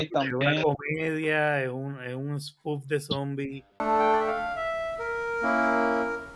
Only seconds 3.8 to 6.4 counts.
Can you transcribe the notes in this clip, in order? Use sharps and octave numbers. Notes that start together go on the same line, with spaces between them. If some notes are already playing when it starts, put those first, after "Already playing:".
Already playing: A3 D4 A4
G5
D5
E5
F5
E5
A#4
A#3 C#4 E4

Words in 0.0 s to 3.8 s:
Es una comedia, es un, es un spoof de zombie.